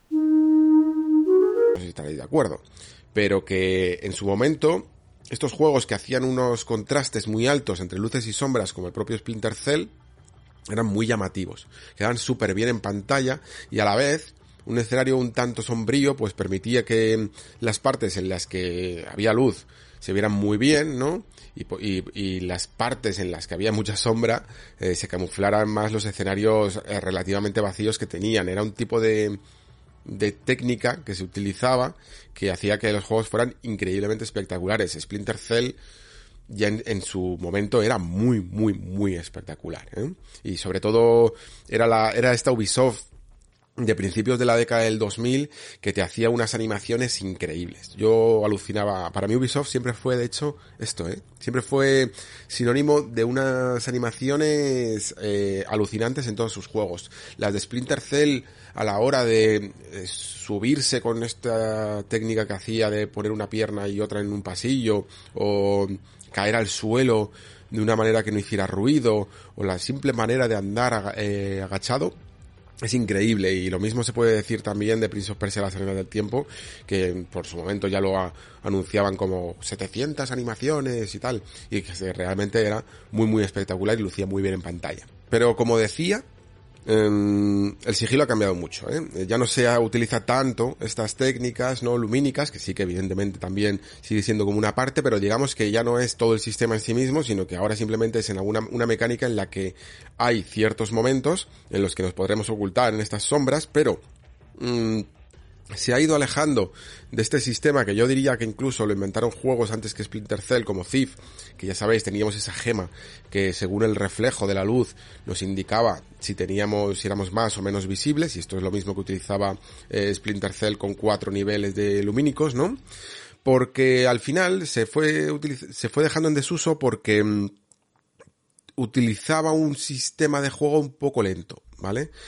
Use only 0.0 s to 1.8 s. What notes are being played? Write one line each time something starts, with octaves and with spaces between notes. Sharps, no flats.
D#4
F#4
G#4
A#4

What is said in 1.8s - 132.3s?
sé si estaréis de acuerdo. Pero que en su momento, estos juegos que hacían unos contrastes muy altos entre luces y sombras, como el propio Splinter Cell, eran muy llamativos. Quedaban súper bien en pantalla y a la vez un escenario un tanto sombrío pues permitía que las partes en las que había luz se vieran muy bien, ¿no? Y, y, y las partes en las que había mucha sombra eh, se camuflaran más los escenarios eh, relativamente vacíos que tenían. Era un tipo de, de técnica que se utilizaba que hacía que los juegos fueran increíblemente espectaculares. Splinter Cell ya en, en, su momento era muy, muy, muy espectacular. ¿eh? Y sobre todo era la, era esta Ubisoft de principios de la década del 2000 que te hacía unas animaciones increíbles. Yo alucinaba, para mí Ubisoft siempre fue de hecho esto, ¿eh? Siempre fue sinónimo de unas animaciones eh, alucinantes en todos sus juegos. Las de Splinter Cell a la hora de eh, subirse con esta técnica que hacía de poner una pierna y otra en un pasillo o caer al suelo de una manera que no hiciera ruido o la simple manera de andar eh, agachado es increíble. Y lo mismo se puede decir también de Prince of Persia las arenas del tiempo que por su momento ya lo anunciaban como 700 animaciones y tal y que realmente era muy muy espectacular y lucía muy bien en pantalla. Pero como decía eh, el sigilo ha cambiado mucho, ¿eh? Ya no se utiliza tanto estas técnicas, ¿no? Lumínicas, que sí que evidentemente también sigue siendo como una parte, pero digamos que ya no es todo el sistema en sí mismo, sino que ahora simplemente es en alguna, una mecánica en la que hay ciertos momentos en los que nos podremos ocultar en estas sombras, pero, mmm, se ha ido alejando de este sistema que yo diría que incluso lo inventaron juegos antes que Splinter Cell como Thief, que ya sabéis teníamos esa gema que según el reflejo de la luz nos indicaba si teníamos, si éramos más o menos visibles, y esto es lo mismo que utilizaba eh, Splinter Cell con cuatro niveles de lumínicos, ¿no? Porque al final se fue, se fue dejando en desuso porque mm, utilizaba un sistema de juego un poco lento, ¿vale?